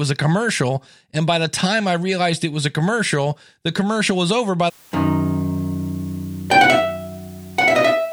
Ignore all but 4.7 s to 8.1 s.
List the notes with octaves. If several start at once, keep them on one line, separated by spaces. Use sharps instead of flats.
F#2 D#3
G5
F#5
E5
F#5
E5
D#5
E5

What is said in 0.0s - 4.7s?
was a commercial. And by the time I realized it was a commercial, the commercial was over by